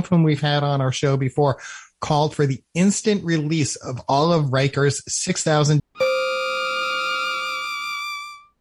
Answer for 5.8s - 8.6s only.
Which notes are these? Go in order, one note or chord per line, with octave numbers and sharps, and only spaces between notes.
C5 D6 D#6 F6